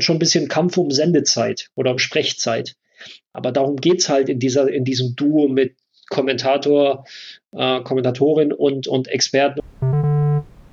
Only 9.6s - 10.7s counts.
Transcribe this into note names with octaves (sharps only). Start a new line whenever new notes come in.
C3
D3
D3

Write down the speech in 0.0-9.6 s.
schon ein bisschen Kampf um Sendezeit oder um Sprechzeit. Aber darum geht es halt in, dieser, in diesem Duo mit Kommentator, äh, Kommentatorin und, und Experten